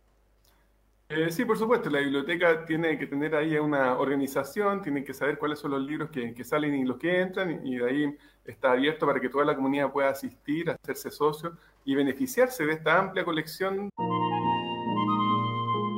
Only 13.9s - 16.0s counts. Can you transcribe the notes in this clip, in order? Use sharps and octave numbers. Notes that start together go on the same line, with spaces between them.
A#2 F3 A#3 D#4 A#4 A#5
C6
A#5
G#5
F1 F2 F3 A#3 A#5
A#1 A#2 G#3 D#4 A#5
C6
D#6
C6
A#2 A#3 G#4
G#3 F4 G#4